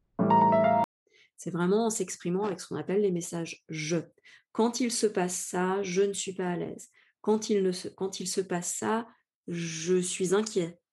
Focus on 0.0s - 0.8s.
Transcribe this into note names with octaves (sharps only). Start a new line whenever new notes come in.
A2 E3 G3
A#5
A#5
E5
F5